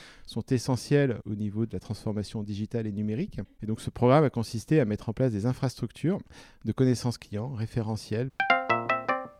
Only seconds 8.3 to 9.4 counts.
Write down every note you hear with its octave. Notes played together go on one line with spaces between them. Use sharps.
G5
C4 F5
A#2 E5
C4 E5
C4 D5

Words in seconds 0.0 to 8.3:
sont essentiels au niveau de la transformation digitale et numérique. Et donc, ce programme a consisté à mettre en place des infrastructures de connaissance client, référentiel,